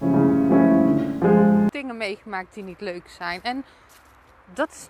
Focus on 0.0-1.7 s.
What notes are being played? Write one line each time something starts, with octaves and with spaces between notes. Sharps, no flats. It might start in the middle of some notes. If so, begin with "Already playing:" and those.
Already playing: C#3 F3 A3 C#4 E4
C#3
F3 A3 C#4 E4
D3
F3 G#3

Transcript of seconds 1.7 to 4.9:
dingen meegemaakt die niet leuk zijn. En dat is